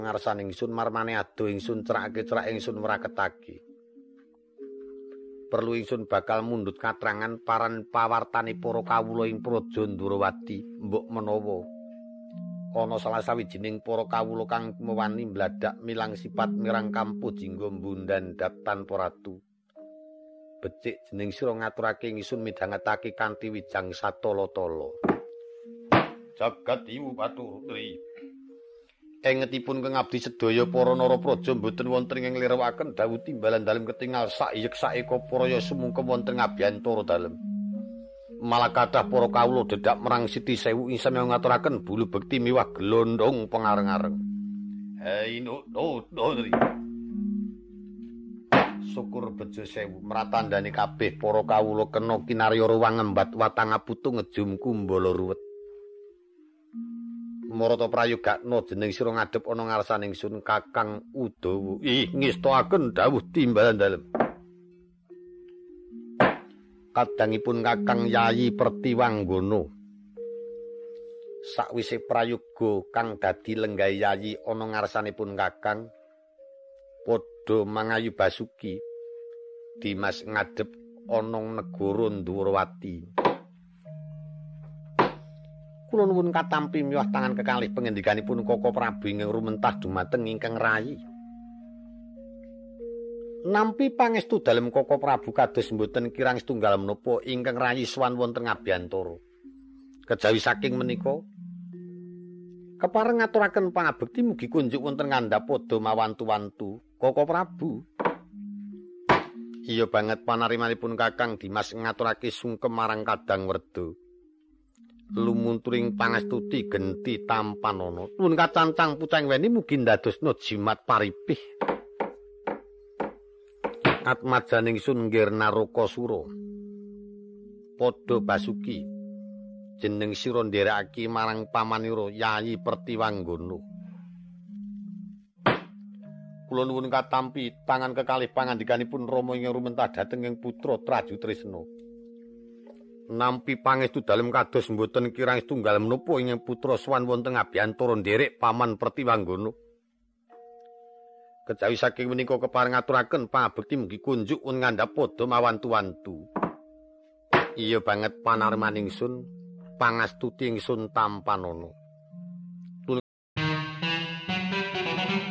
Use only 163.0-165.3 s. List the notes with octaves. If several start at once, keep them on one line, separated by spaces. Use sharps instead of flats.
D#3
E3
F#3
G3
F#3
E3
F#3
G3